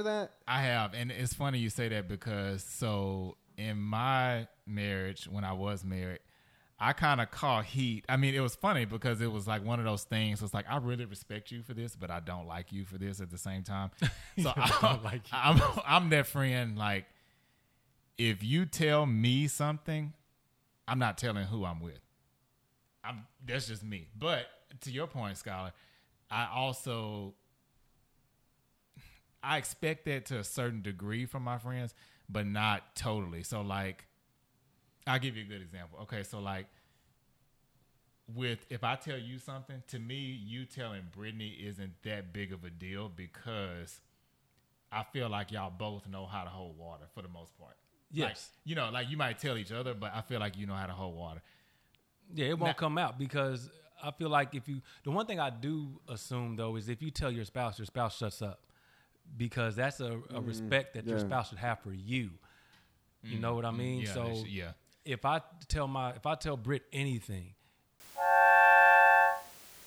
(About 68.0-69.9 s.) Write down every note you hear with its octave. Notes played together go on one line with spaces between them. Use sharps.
C#5 F5 G5 A5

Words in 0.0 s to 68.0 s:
that? I have, and it's funny you say that because so in my marriage, when I was married, I kind of caught heat. I mean, it was funny because it was like one of those things. It's like I really respect you for this, but I don't like you for this at the same time. So I'm, like you. I'm I'm that friend. Like, if you tell me something, I'm not telling who I'm with. I'm that's just me. But to your point, scholar, I also I expect that to a certain degree from my friends, but not totally. So like I'll give you a good example. Okay, so like with if I tell you something, to me, you telling Brittany isn't that big of a deal because I feel like y'all both know how to hold water for the most part. Yes. Like, you know, like you might tell each other, but I feel like you know how to hold water. Yeah, it won't Now- come out because I feel like if you, the one thing I do assume though is if you tell your spouse, your spouse shuts up because that's a, a mm, respect that your spouse should have for you. You mm, know what I mm, mean? Yeah, so yeah. If I tell my, if I tell Britt anything,